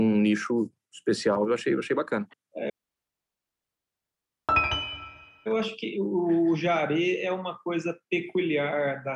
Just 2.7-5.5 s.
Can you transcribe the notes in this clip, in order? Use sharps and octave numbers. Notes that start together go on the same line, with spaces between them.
E6
D#7
D7
F#7